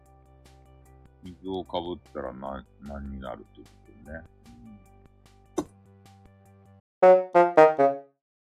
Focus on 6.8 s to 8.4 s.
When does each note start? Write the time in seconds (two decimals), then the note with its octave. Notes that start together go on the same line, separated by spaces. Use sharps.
7.02 F#3
7.35 F3
7.57 D#3
7.79 C#3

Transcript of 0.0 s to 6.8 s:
水をかぶったら何、何になるってことね。